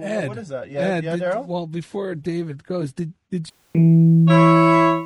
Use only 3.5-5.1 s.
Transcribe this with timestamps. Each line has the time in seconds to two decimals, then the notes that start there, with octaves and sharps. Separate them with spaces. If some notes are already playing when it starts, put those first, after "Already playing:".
3.75 E3
4.28 E4 C#5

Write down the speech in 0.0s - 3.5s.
Ed, what is that? Yeah, Ed, yeah, Daryl. Well, before David goes, did did